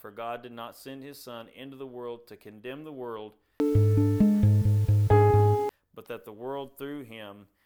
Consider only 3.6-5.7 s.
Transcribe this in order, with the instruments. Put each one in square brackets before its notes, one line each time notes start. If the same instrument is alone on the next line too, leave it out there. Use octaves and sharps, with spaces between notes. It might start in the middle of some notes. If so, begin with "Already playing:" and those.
Already playing: [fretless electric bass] D4 [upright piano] A4
[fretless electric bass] G#2
D4
G#3
G#2
G#2
G#2
[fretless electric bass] G#2 [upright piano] G#4
[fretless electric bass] G#2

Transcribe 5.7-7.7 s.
but that the world through him